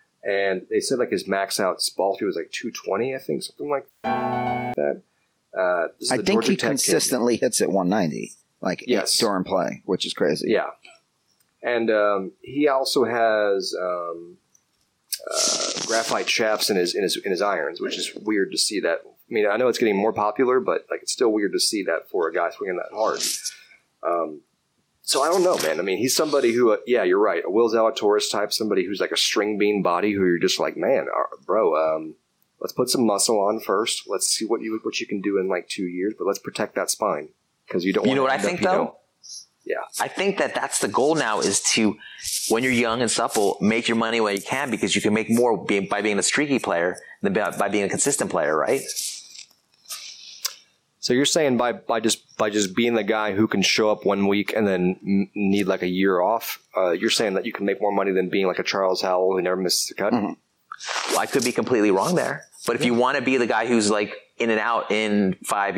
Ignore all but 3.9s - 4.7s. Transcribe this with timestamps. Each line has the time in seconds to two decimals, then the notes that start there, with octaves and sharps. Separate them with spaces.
4.04 B2 A3 G5
4.32 F#5
4.47 F#5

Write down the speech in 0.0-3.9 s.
and they said like his max out ball was like 220, I think, something like